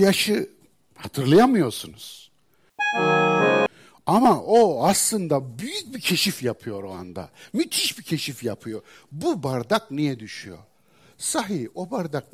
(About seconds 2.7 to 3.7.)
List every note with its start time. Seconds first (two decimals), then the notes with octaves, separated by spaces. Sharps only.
2.79 G#5
2.94 D#3 F#3 A#3
3.39 C#3 F3 G#3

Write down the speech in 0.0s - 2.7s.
yaşı hatırlayamıyorsunuz.